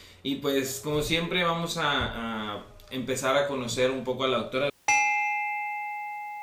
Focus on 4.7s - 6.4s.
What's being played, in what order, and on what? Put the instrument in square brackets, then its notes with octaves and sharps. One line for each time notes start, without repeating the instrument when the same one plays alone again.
[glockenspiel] G#5 C7 E7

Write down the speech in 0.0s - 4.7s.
Y pues como siempre vamos a, a empezar a conocer un poco a la doctora.